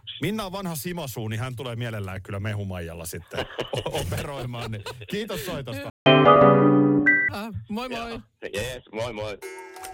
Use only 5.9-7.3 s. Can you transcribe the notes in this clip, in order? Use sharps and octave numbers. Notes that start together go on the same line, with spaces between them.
D3 C4 G4 E5 D#7 G7
B3 G#4 D5 F5 D6 D#6
C#3 G3 B3
D4
G6 B6